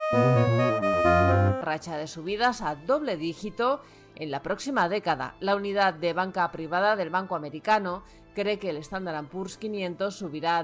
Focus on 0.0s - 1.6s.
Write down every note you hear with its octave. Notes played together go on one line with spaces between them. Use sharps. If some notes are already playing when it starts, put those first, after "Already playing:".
Already playing: D#5
A#2 B3
C3
A#2 C#5
A#2
B2 D#5
A2
G2 D#5
F2
F2 F4
F#2
C4
G2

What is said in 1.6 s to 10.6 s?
racha de subidas a doble dígito en la próxima década. La unidad de banca privada del Banco Americano cree que el Standard Poor's 500 subirá